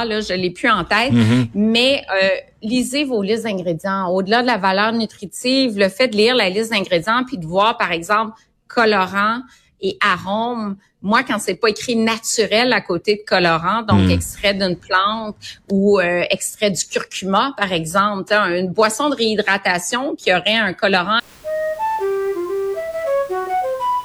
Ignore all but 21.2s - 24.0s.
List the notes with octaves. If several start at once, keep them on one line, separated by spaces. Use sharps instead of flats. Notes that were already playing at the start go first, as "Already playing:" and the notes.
D#5
A5
G4
F4
G4
E5
E5
C#5
F#4
F#5
C5
B5